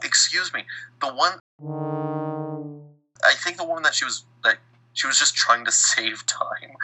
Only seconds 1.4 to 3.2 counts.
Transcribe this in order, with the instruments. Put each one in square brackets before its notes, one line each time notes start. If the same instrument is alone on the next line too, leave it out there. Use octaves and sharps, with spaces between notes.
[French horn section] D3 [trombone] D#3